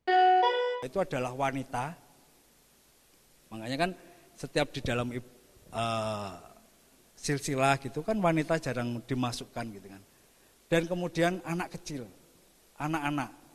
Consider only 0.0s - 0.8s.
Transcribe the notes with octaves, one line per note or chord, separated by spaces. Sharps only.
F#4
B4